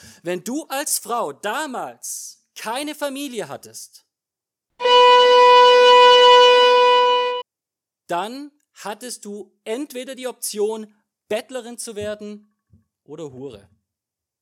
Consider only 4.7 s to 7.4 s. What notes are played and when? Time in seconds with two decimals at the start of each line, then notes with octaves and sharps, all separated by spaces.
4.82 B4 B5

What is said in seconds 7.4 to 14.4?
dann hattest du entweder die Option, Bettlerin zu werden oder Hure.